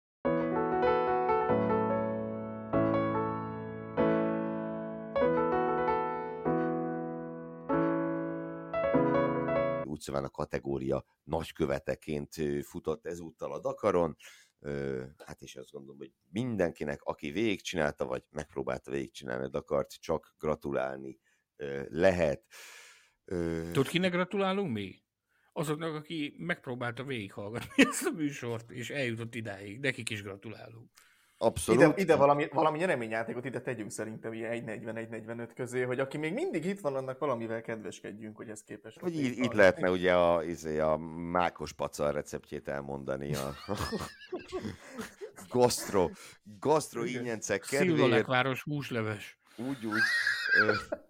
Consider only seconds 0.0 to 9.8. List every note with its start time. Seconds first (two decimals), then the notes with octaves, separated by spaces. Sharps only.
0.25 E3 B3 C#5
0.41 B4
0.52 F#4
0.56 A4
0.72 F#4
0.82 B4
0.87 A4
1.07 F#4
1.29 A4
1.41 A4
1.49 A2 F#3 A3 C#4 B4
1.69 A4
1.90 C#5
2.73 A2 E3 C#4 E5
2.94 C#5
3.14 A4
3.97 E3 A3 C#4 B4
5.16 C#5
5.21 E3 B3 B4
5.37 A4
5.52 F#4
5.68 A4
5.78 B4
5.88 A4
6.45 E3 B3 F#4
7.69 E3 C#4 A4
8.73 E5
8.84 C#5
8.94 C#3 E3 B3 B4
9.14 C#5
9.27 C#5
9.35 B4
9.48 E5
9.56 C#5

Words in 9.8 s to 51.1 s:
úgy szóval a kategória nagyköveteként futott ezúttal a Dakaron. Ö, hát és azt gondolom, hogy mindenkinek, aki végigcsinálta, vagy megpróbálta végigcsinálni a Dakart, csak gratulálni ö, lehet. Ö... Tudod, kinek gratulálunk mi? Azoknak, aki megpróbálta végighallgatni ezt a műsort, és eljutott idáig. Nekik is gratulálunk. Abszolút. Ide, ide valami, valami nyereményjátékot ide tegyünk szerintem ilyen 1.40-1.45 közé, hogy aki még mindig itt van, annak valamivel kedveskedjünk, hogy ez képes. Hogy itt, itt lehetne ugye a, izé, a mákos pacal receptjét elmondani. A... gastro, gastro ingyencek kedvéért. város húsleves. Úgy, úgy.